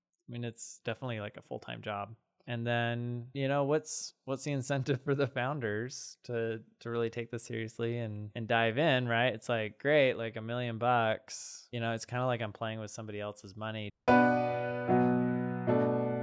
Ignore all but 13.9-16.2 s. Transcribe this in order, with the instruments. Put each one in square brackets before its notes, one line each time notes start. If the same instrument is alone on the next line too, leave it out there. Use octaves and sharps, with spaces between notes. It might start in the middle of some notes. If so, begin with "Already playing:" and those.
[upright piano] B2 B3 D4 B4
B2 F#3 B3
B2 A3 D4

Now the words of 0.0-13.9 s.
mean, it's definitely like a full time job and then you know what's what's the incentive for the founders to to really take this seriously and and dive in right? It's like great like a million bucks. You know it's kind of like i'm playing with somebody else's money.